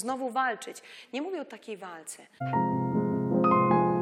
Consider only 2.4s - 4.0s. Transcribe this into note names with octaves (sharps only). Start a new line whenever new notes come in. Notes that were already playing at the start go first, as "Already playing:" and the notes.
Already playing: C3 F5
F3 G#3 C4 A#5
C3
F3 G#3 C4
C3
F3 G#3 C4
D#6
C3 C6
F3 G#3 C4 G#5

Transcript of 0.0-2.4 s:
znowu walczyć. Nie mówię o takiej walce.